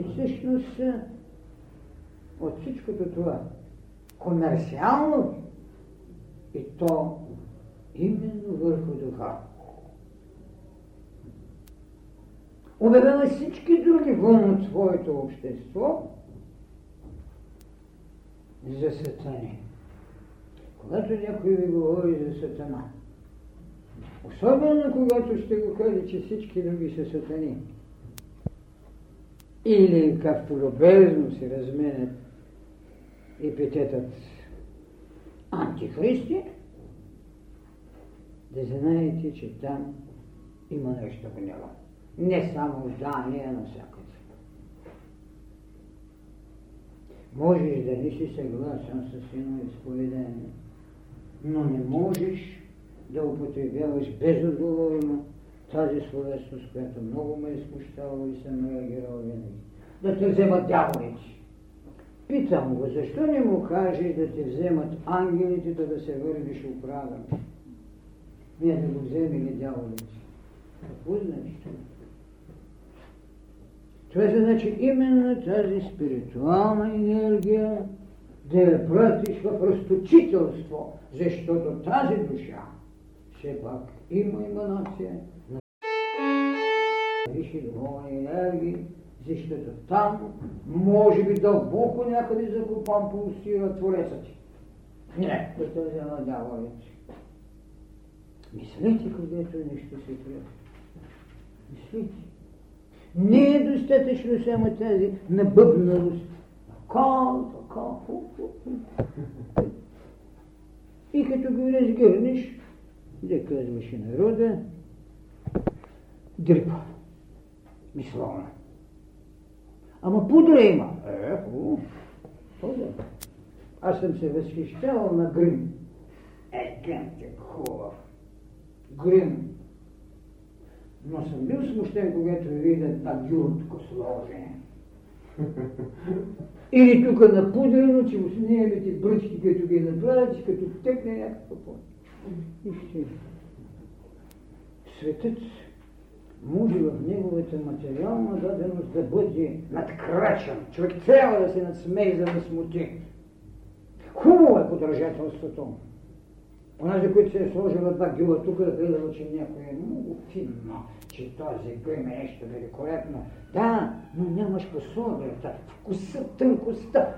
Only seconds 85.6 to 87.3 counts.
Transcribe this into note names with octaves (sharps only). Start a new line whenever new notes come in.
A4
C#4
A4